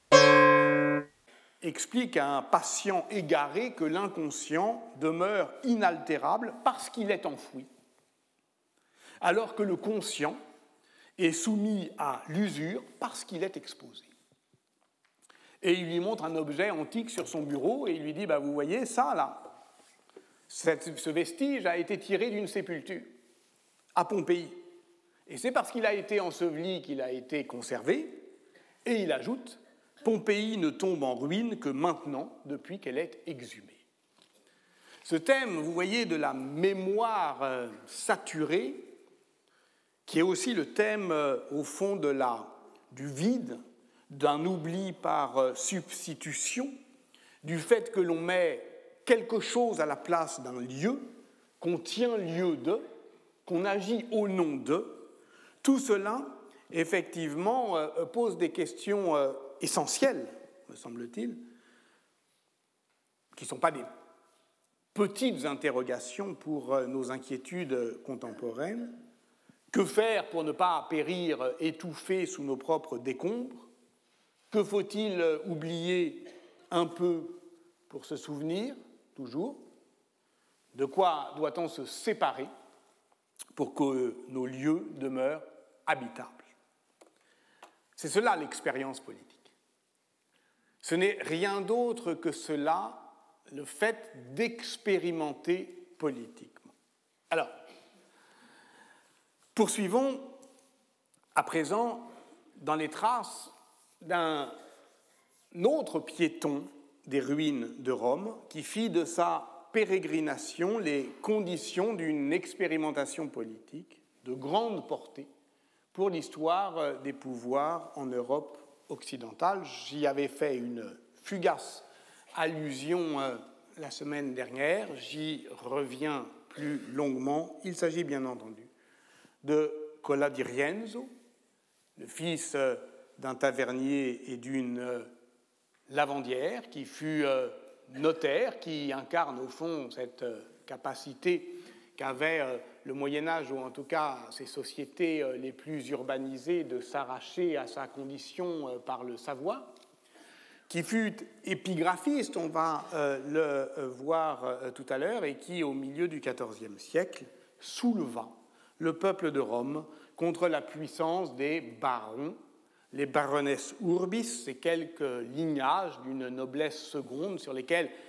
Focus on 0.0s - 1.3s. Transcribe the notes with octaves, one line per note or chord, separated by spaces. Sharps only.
D3 C5 C#5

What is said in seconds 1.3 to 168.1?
explique à un patient égaré que l'inconscient demeure inaltérable parce qu'il est enfoui, alors que le conscient est soumis à l'usure parce qu'il est exposé. Et il lui montre un objet antique sur son bureau et il lui dit, bah, vous voyez ça là, ce vestige a été tiré d'une sépulture à Pompéi. Et c'est parce qu'il a été enseveli qu'il a été conservé. Et il ajoute, Pompéi ne tombe en ruine que maintenant, depuis qu'elle est exhumée. Ce thème, vous voyez, de la mémoire euh, saturée, qui est aussi le thème, euh, au fond, de la, du vide, d'un oubli par euh, substitution, du fait que l'on met quelque chose à la place d'un lieu, qu'on tient lieu de, qu'on agit au nom de, tout cela, effectivement, pose des questions essentielles, me semble-t-il, qui ne sont pas des petites interrogations pour nos inquiétudes contemporaines. Que faire pour ne pas périr étouffé sous nos propres décombres? Que faut-il oublier un peu pour se souvenir, toujours? De quoi doit-on se séparer pour que nos lieux demeurent habitables? C'est cela l'expérience politique. Ce n'est rien d'autre que cela, le fait d'expérimenter politiquement. Alors, Poursuivons à présent dans les traces d'un autre piéton des ruines de Rome qui fit de sa pérégrination les conditions d'une expérimentation politique de grande portée pour l'histoire des pouvoirs en Europe occidentale. J'y avais fait une fugace allusion euh, la semaine dernière, j'y reviens plus longuement. Il s'agit bien entendu de Cola di Rienzo, le fils euh, d'un tavernier et d'une euh, lavandière, qui fut notaire, qui incarne au fond cette capacité qu'avait le Moyen Âge, ou en tout cas ces sociétés les plus urbanisées, de s'arracher à sa condition par le savoir, qui fut épigraphiste, on va le voir tout à l'heure, et qui, au milieu du XIVe siècle, souleva le peuple de Rome contre la puissance des barons, les baronesses urbis, ces quelques lignages d'une noblesse seconde sur lesquels